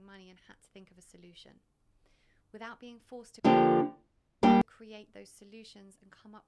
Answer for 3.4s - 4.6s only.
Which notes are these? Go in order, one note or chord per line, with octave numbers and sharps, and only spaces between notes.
D3 F3 A#3 D4 G4
G3 A#3 D4 G4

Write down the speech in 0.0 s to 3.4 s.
money and had to think of a solution. Without being forced to